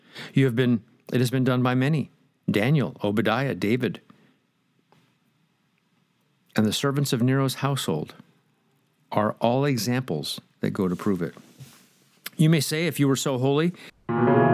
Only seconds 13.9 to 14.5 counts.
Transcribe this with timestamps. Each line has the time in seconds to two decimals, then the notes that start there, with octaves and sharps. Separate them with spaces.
14.09 A#2
14.18 B2
14.27 C#3
14.37 E3